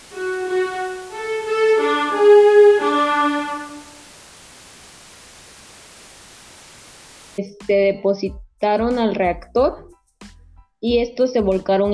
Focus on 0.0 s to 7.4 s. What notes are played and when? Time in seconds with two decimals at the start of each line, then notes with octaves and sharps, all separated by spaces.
0.12 F#4
0.45 F#4
1.13 A4
1.47 A4
1.81 D4
2.14 G#4
2.81 D4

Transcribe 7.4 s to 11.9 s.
este, depositaron al reactor y estos se volcaron